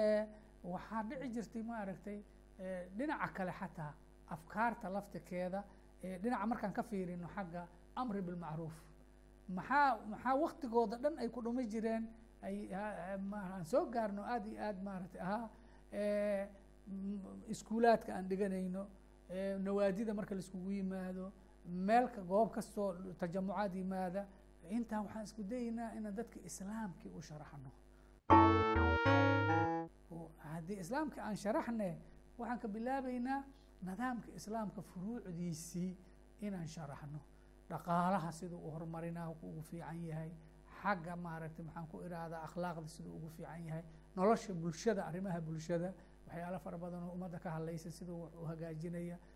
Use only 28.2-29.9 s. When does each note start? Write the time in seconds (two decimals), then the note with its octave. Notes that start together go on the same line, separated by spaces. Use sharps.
28.30 F#2 A2 E4 A4 A5 C#6
28.75 E2 A#4
29.06 G#2 C#4
29.48 E3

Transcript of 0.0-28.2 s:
waxaa dhici jirtay maaragtay dhinaca kale xataa afkaarta laftikeeda dhinaca markaan ka fiirino xagga amri bilmacruuf maxaa maxaa waktigooda dhan ay ku dhumi jireen? Ay aan soo gaarno aada iyo aad maaragtay ahaa iskuulaadka aan dhiganayno nawaadida marka laiskugu yimaado meelka goob kastoo tajamucaad yimaada intaa waxaan isku dayeynaa inaan dadka islaamkii u sharaxno.